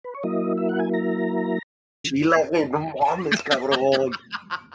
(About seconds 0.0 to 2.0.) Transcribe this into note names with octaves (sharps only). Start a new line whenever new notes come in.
B4
C#5
F#3 A#3 E4 D#5
E5
F#5
G#5
A#5